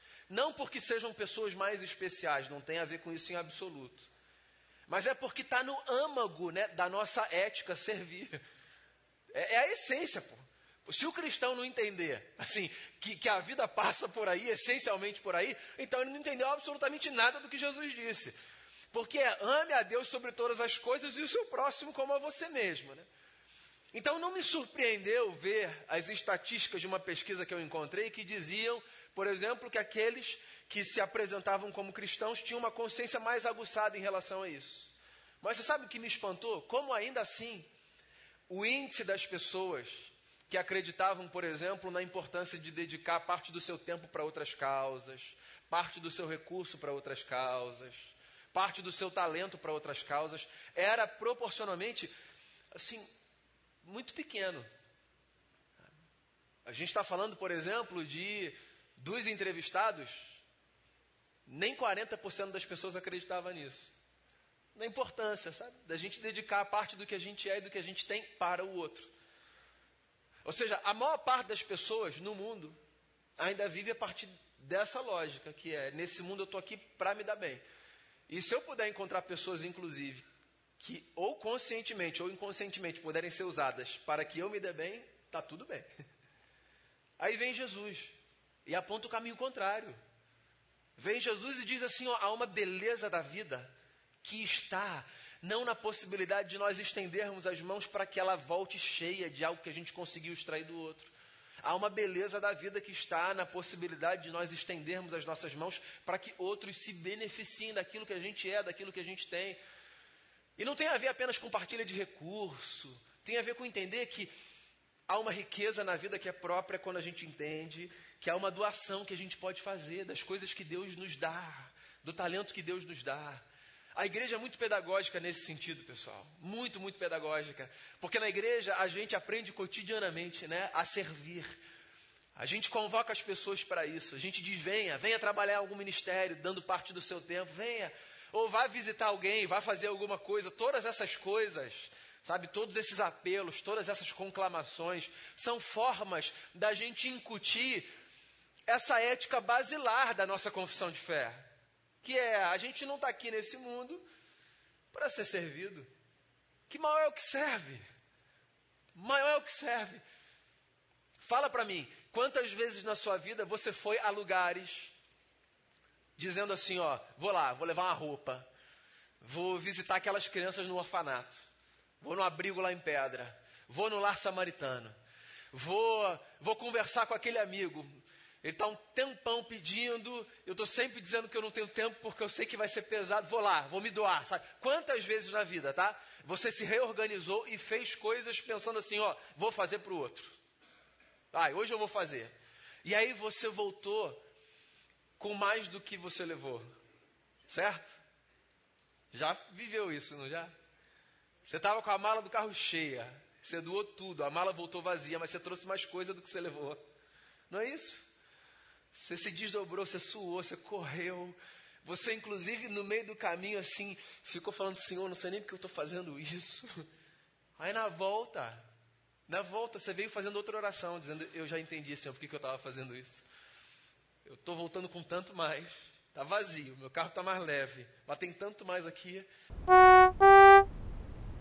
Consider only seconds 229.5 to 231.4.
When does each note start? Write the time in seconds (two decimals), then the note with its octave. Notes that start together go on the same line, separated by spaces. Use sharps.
229.70 F#4
230.22 G4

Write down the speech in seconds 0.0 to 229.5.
Não porque sejam pessoas mais especiais, não tem a ver com isso em absoluto. mas é porque está no âmago né, da nossa ética servir. É, é, a essência, pô. Se o cristão não entender, assim, que, que a vida passa por aí, essencialmente por aí, então ele não entendeu absolutamente nada do que Jesus disse. Porque é, ame a Deus sobre todas as coisas e o seu próximo como a você mesmo, né? Então não me surpreendeu ver as estatísticas de uma pesquisa que eu encontrei que diziam, por exemplo, que aqueles que se apresentavam como cristãos tinham uma consciência mais aguçada em relação a isso. Mas você sabe o que me espantou? Como ainda assim o índice das pessoas que acreditavam, por exemplo, na importância de dedicar parte do seu tempo para outras causas, parte do seu recurso para outras causas, parte do seu talento para outras causas, era proporcionalmente assim muito pequeno. A gente está falando, por exemplo, de dos entrevistados, nem 40% das pessoas acreditavam nisso. Na importância, sabe? Da gente dedicar parte do que a gente é e do que a gente tem para o outro. Ou seja, a maior parte das pessoas no mundo ainda vive a partir dessa lógica, que é: nesse mundo eu estou aqui para me dar bem. E se eu puder encontrar pessoas, inclusive, que ou conscientemente ou inconscientemente puderem ser usadas para que eu me dê bem, tá tudo bem. Aí vem Jesus e aponta o caminho contrário. Vem Jesus e diz assim: ó, há uma beleza da vida que está não na possibilidade de nós estendermos as mãos para que ela volte cheia de algo que a gente conseguiu extrair do outro. Há uma beleza da vida que está na possibilidade de nós estendermos as nossas mãos para que outros se beneficiem daquilo que a gente é, daquilo que a gente tem. E não tem a ver apenas com partilha de recurso, tem a ver com entender que há uma riqueza na vida que é própria quando a gente entende que há uma doação que a gente pode fazer das coisas que Deus nos dá, do talento que Deus nos dá. A igreja é muito pedagógica nesse sentido, pessoal. Muito, muito pedagógica. Porque na igreja a gente aprende cotidianamente né, a servir. A gente convoca as pessoas para isso. A gente diz: venha, venha trabalhar em algum ministério, dando parte do seu tempo, venha ou vai visitar alguém, vai fazer alguma coisa, todas essas coisas, sabe, todos esses apelos, todas essas conclamações, são formas da gente incutir essa ética basilar da nossa confissão de fé, que é a gente não está aqui nesse mundo para ser servido. Que maior é o que serve? Maior é o que serve. Fala para mim, quantas vezes na sua vida você foi a lugares dizendo assim: ó, vou lá, vou levar uma roupa, vou visitar aquelas crianças no orfanato, vou no abrigo lá em Pedra, vou no lar samaritano, vou, vou conversar com aquele amigo. Ele está um tempão pedindo, eu estou sempre dizendo que eu não tenho tempo porque eu sei que vai ser pesado, vou lá, vou me doar. Sabe? Quantas vezes na vida, tá? Você se reorganizou e fez coisas pensando assim, ó, vou fazer para o outro. Ah, hoje eu vou fazer. E aí você voltou com mais do que você levou. Certo? Já viveu isso, não já? Você estava com a mala do carro cheia, você doou tudo, a mala voltou vazia, mas você trouxe mais coisa do que você levou. Não é isso? Você se desdobrou, você suou, você correu. Você, inclusive, no meio do caminho, assim, ficou falando, Senhor, não sei nem porque eu estou fazendo isso. Aí na volta, na volta, você veio fazendo outra oração, dizendo, eu já entendi, Senhor, por que, que eu estava fazendo isso. Eu estou voltando com tanto mais. Está vazio, meu carro está mais leve. Mas tem tanto mais aqui,